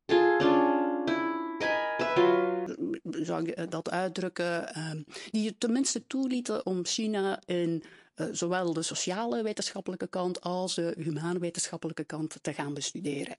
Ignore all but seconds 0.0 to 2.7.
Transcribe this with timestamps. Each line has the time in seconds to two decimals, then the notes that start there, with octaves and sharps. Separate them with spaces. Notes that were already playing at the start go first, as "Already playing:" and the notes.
0.09 F4 G#4 A4
0.40 C#4 D4 F4
1.07 E4
1.60 A#4 D#5 G#5 B5
1.99 B4 E5
2.16 F#3 F4